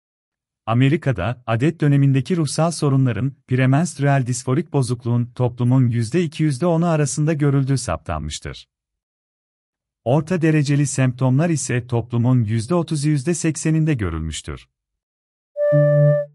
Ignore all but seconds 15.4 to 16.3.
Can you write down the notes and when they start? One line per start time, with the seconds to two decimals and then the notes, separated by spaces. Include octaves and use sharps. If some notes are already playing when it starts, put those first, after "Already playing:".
15.57 D5
15.72 D3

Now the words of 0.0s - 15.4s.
Amerika'da, adet dönemindeki ruhsal sorunların, premenstrüel disforik bozukluğun toplumun %2-%10'u arasında görüldüğü saptanmıştır. Orta dereceli semptomlar ise toplumun %30-%80'inde görülmüştür.